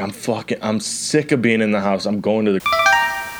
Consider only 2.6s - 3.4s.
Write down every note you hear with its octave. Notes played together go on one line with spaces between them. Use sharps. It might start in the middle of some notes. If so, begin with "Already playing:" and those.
D6
E5
D6
G5
A#5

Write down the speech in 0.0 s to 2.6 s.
I'm fucking I'm sick of being in the house. I'm going to the